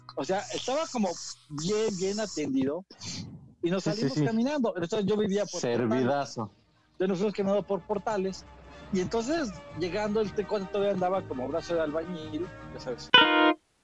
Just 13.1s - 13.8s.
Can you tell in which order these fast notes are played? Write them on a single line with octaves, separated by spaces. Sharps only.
B4 A#4 D#4 F4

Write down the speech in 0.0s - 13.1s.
O sea, estaba como bien, bien atendido. Y nos Sí, sí, salimos sí. caminando. Entonces yo vivía por Portales. Servidazo. Entonces nos fuimos caminando por portales. Y entonces, llegando, el tecuate todavía andaba como brazo de albañil. Ya sabes,